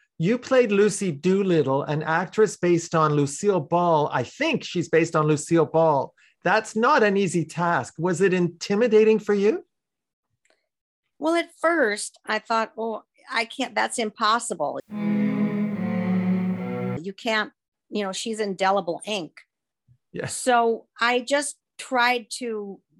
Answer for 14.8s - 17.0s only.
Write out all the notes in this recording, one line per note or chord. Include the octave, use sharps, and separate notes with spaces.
C3 E3 G#3
A2 F3 F#3
B2 F#3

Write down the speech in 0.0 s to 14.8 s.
You played Lucy Doolittle, an actress based on Lucille Ball. I think she's based on Lucille Ball. That's not an easy task. Was it intimidating for you? Well, at first, I thought, well, I can't, that's impossible.